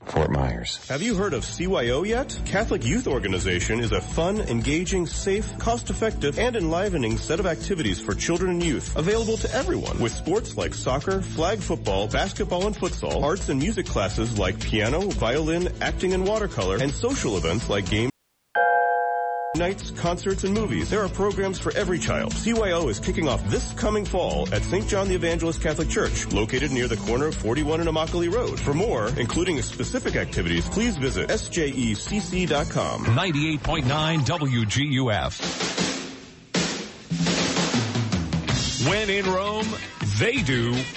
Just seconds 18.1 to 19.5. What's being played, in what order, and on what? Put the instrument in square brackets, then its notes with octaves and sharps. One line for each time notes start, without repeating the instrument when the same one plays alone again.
[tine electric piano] B4 C#5 F5 G#5 G6